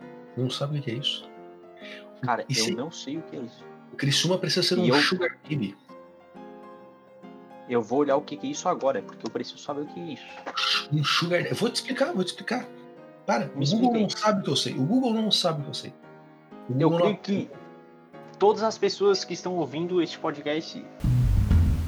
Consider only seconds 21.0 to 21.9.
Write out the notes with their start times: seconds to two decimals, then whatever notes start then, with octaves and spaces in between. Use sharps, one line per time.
21.04 B2
21.22 G1
21.37 G#2
21.51 E2
21.66 E2 D3